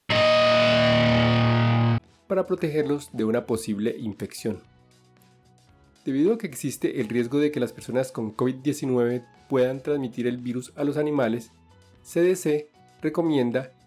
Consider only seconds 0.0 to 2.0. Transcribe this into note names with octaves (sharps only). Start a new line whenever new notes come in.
A#2 D#5